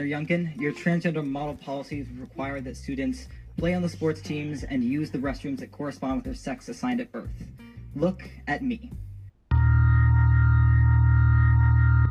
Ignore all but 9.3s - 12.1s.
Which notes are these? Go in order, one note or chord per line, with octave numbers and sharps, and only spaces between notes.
D#2 A#2